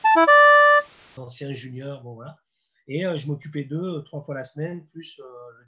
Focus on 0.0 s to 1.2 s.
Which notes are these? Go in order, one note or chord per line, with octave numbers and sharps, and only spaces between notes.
A5
E4
D5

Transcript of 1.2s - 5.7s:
anciens juniors. Bon, voilà. Et je m'occupais d'eux trois fois la semaine, plus le